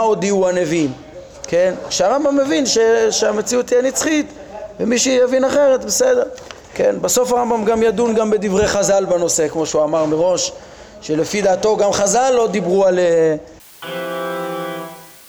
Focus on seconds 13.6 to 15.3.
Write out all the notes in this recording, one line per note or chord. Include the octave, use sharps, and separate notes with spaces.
E3 F3 C4 G4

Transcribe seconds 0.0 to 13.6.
הודיעו הנביאים, כן? שהרמב"ם מבין ש, שהמציאות תהיה נצחית ומי שיבין אחרת בסדר, כן? בסוף הרמב"ם גם ידון גם בדברי חז"ל בנושא כמו שהוא אמר מראש שלפי דעתו גם חז"ל לא דיברו על, אה,